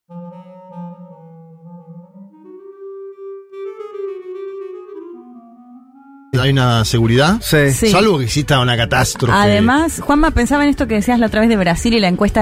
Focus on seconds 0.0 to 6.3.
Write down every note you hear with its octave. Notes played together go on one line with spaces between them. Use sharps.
F3
F3
F#3
F3
F#3
E3
E3
F3
E3
F3
F#3
G3
D#4
F#4
G4
G4
G4
G4
A4
G#4
G4
F#4
F#4
G4
G4
F#4
G#4
G4
E4
F4
B3
A#3
B3
C4
C#4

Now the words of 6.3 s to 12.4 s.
hay una seguridad? Sí. Sí. Salvo que exista una catástrofe. Además, Juanma, pensaba en esto que decías la otra vez de Brasil y la encuesta